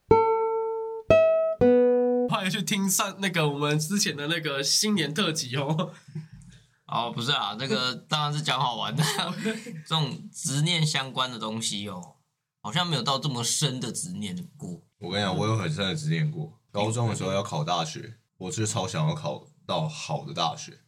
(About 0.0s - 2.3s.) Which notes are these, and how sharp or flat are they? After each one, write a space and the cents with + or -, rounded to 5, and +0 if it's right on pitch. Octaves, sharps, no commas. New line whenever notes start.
A4 +30
E5 -35
B3 -5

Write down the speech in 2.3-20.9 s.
欢迎去听上那个我们之前的那个新年特辑哦。哦，不是啊，那个当然是讲好玩的，这种执念相关的东西哦，好像没有到这么深的执念过。我跟你讲，我有很深的执念过。高中的时候要考大学，我是超想要考到好的大学。